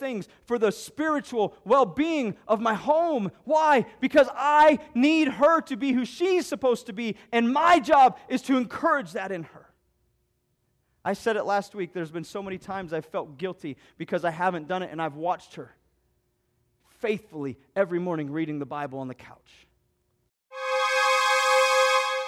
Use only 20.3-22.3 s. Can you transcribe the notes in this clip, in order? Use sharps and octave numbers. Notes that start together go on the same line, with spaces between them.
C5 G#5 C#6 D#6